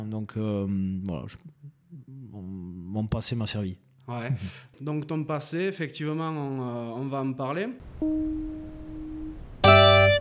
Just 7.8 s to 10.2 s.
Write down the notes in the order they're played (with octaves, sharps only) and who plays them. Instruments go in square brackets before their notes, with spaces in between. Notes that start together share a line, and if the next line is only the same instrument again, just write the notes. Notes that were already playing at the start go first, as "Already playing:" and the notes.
[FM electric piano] D#4
[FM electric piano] G2 [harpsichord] G4 E5 [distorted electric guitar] D5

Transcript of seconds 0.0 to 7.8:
Donc voilà, mon passé m'a servi. Ouais. Donc ton passé, effectivement, on, euh, va en parler.